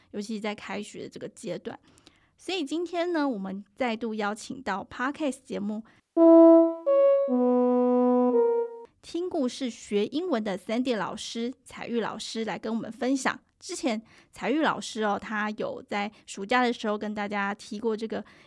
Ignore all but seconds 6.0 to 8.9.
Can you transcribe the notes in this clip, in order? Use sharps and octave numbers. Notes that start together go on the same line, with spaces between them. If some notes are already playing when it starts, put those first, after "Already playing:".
E4
C#5
B3
A#4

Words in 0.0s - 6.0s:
尤其是在开学的这个阶段。所以今天呢，我们再度邀请到 Podcast 节目